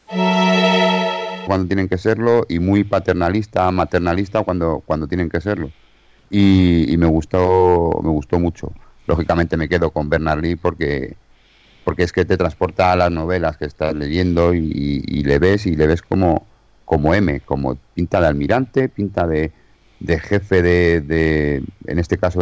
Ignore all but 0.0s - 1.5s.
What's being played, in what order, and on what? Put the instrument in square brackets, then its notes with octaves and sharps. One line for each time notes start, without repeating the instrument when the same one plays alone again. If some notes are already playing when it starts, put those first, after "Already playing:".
[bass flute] F#3 [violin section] A4 A#4 E5